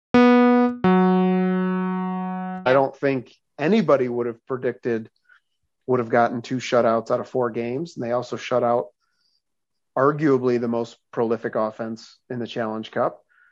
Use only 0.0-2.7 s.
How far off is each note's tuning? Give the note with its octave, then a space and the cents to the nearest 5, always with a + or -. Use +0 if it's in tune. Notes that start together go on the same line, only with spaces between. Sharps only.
B3 -15
F#3 -5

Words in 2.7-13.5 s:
I don't think anybody would have predicted would have gotten two shutouts out of four games. And they also shut out arguably the most prolific offense in the Challenge Cup.